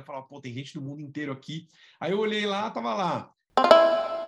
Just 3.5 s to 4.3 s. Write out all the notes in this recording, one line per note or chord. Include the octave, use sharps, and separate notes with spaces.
C4
F4
E4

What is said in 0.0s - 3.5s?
Eu falava, pô, tem gente do mundo inteiro aqui. Aí eu olhei lá, tava lá,